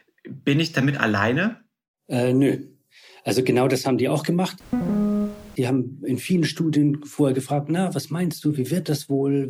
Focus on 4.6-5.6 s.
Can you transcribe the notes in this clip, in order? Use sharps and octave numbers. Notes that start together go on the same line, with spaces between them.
B3
F3
G#3